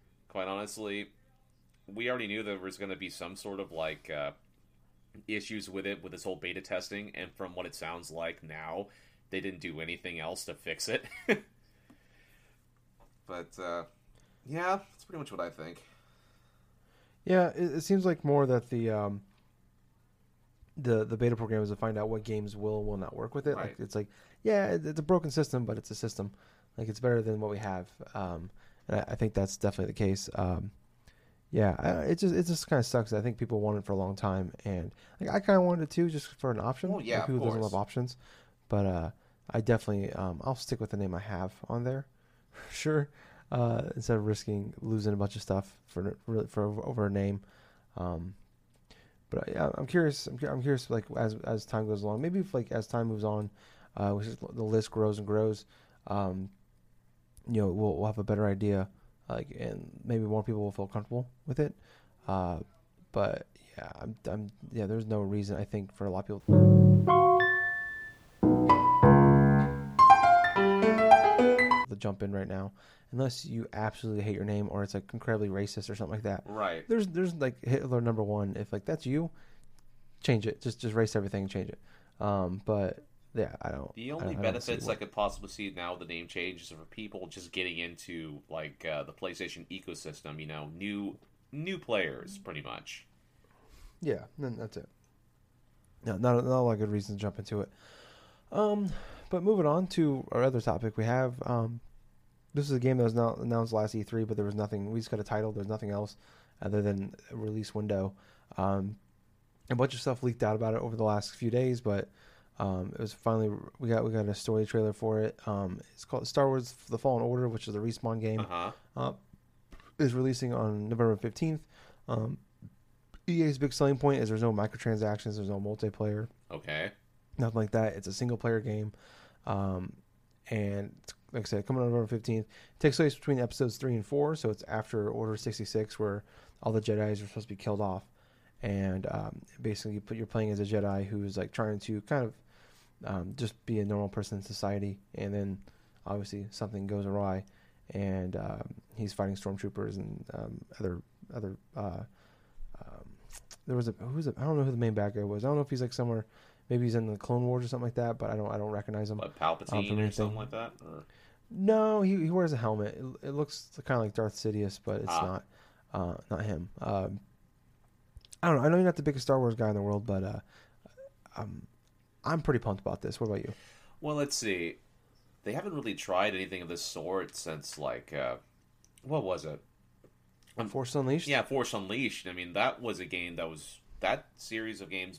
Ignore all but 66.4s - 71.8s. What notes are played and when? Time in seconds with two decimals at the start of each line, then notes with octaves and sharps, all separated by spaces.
66.49 G#2 D3 F#3
67.07 F#4 F5 C6 C#6
67.40 A6
68.43 B1
68.69 B5
69.03 C#2
69.99 C6
70.10 G5
70.23 F5
70.44 A6
70.56 G3
70.82 A3
70.98 E5
71.11 G5
71.24 G#4
71.38 B3
71.59 B6
71.71 B5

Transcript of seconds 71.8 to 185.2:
to jump in right now, unless you absolutely hate your name or it's like incredibly racist or something like that. Right. There's, there's like Hitler number one. If like that's you, change it. Just, just erase everything and change it. Um, but yeah, I don't. The I only I don't benefits I what- could possibly see now with the name change is for people just getting into like uh, the PlayStation ecosystem. You know, new new players, pretty much. Yeah, then that's it. No, not not a lot of good reasons to jump into it. Um, but moving on to our other topic, we have um, this is a game that was not announced last E3, but there was nothing. We just got a title. There's nothing else other than a release window. Um, a bunch of stuff leaked out about it over the last few days, but um, it was finally we got we got a story trailer for it. Um, it's called Star Wars: The Fallen Order, which is a respawn game Uh huh. uh, is releasing on November 15th. Um, EA's big selling point is there's no microtransactions, there's no multiplayer, Okay. nothing like that. It's a single player game. Um, and like I said, coming on November 15th, it takes place between episodes 3 and 4, so it's after Order 66 where all the Jedi's are supposed to be killed off. And um, basically, you're playing as a Jedi who's like trying to kind of um, just be a normal person in society, and then obviously something goes awry, and um, he's fighting stormtroopers and um, other other. Uh, um, there was a who's a, I don't know who the main bad guy was. I don't know if he's like somewhere. Maybe he's in the Clone Wars or something like that, but I don't I don't recognize him. Like Palpatine Um, or something like that. Or... No, he he wears a helmet. It, it looks kind of like Darth Sidious, but it's Ah. not uh, not him. Um, I don't know. I know you're not the biggest Star Wars guy in the world, but uh, um, I'm pretty pumped about this. What about you? Well, let's see. They haven't really tried anything of this sort since like uh, what was it? Um, Force Unleashed. Yeah, Force Unleashed. I mean, that was a game that was that series of games.